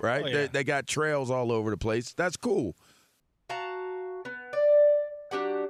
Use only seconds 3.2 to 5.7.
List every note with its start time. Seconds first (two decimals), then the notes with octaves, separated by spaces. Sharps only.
3.50 F#4 F5 A5 A#5
4.25 B3
4.53 D5
5.31 F#3 D4 G4 F#5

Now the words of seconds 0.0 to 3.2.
right? Oh, yeah. they, they got trails all over the place. That's cool,